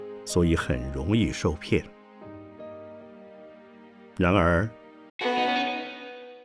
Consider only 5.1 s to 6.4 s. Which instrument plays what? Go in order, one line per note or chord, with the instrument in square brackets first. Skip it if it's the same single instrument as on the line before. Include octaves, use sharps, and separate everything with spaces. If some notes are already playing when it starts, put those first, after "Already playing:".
[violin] B3 [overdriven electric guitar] F#4
[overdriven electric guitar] D#4
C#4
D#4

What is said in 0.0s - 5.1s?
所以很容易受骗。然而，